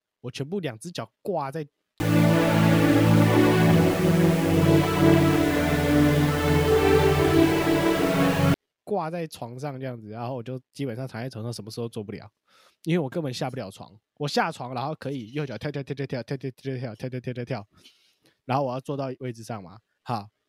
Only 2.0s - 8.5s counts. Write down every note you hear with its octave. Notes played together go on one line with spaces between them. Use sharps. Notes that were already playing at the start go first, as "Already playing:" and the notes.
Already playing: A2 E3 D4
C#4
A2 E3 D4
F#4
F#2 E3
F#2 D3 E4
E4
E2 D3 D4
D4
E2 D3 A4
G4
F#2 D3 E4
F#2 C#3 E3 C#4